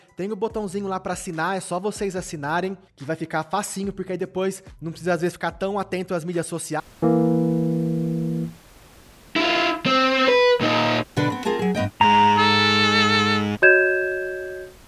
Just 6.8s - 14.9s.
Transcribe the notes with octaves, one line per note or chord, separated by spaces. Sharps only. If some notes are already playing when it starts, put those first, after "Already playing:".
E3 A#3
E4 F4
C4
B4
A#2 D#4
B2 D3 D4 A4 B4
B3 C4
C4 F4 G#4 A#4 A5
F#3 G#4
G2 B3 D#5 G5
G#2 G#3 A#5
A4
F#4 C#5 D#5 G6 G#6 E7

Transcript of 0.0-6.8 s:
Tem o um botãozinho lá para assinar, é só vocês assinarem, que vai ficar facinho, porque aí depois não precisa às vezes ficar tão atento às mídias sociais,